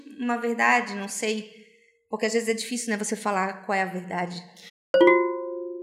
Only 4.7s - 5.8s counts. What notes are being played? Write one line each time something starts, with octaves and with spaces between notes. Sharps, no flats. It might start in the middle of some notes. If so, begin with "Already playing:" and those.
C5
F4
F#4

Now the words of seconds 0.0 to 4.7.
uma verdade, não sei. Porque às vezes é difícil, né? Você falar qual é a verdade.